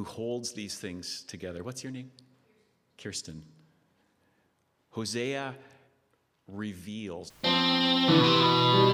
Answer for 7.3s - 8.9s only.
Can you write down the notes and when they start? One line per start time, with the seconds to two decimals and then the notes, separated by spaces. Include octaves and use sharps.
7.44 F3 C4
8.08 D3 E3
8.18 B2
8.24 C3
8.40 B2
8.72 G3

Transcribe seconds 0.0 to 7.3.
holds these things together. What's your name? Kirsten. Hosea reveals